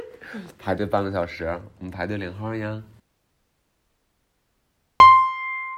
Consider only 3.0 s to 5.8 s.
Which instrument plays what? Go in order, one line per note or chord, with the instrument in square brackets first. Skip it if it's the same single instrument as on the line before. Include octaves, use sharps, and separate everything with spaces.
[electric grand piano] C6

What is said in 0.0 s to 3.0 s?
排队半个小时，我们排队领号呀？